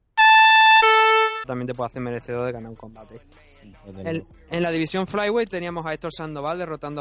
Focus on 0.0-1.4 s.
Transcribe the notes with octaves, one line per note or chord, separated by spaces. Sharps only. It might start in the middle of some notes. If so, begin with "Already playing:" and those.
A5
A4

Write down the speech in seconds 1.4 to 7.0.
también te puede hacer merecedor de ganar un combate. En, en la división Flyweight teníamos a Héctor Sandoval derrotando